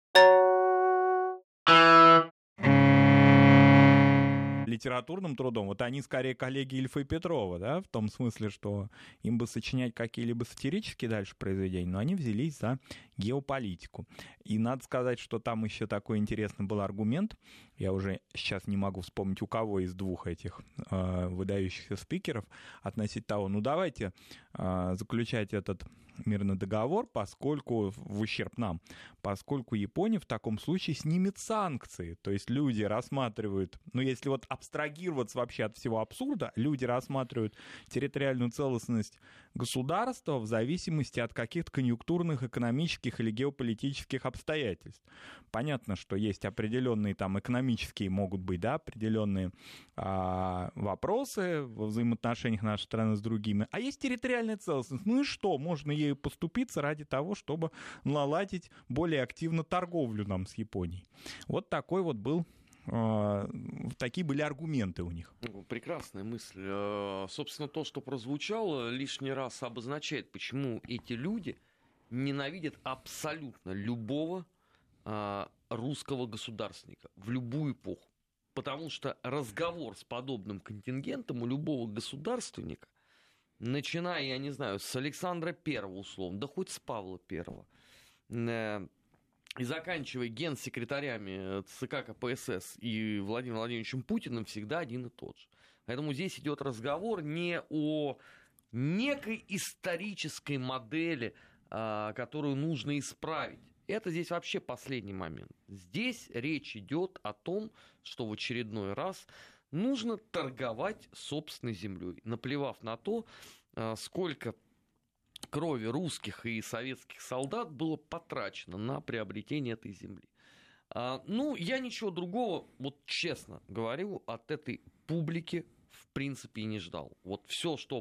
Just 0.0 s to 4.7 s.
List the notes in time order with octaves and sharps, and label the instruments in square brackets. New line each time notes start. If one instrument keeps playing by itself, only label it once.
[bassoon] F#4 [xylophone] C#5 A#5 A6
[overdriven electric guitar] E3
[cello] G#2 C#3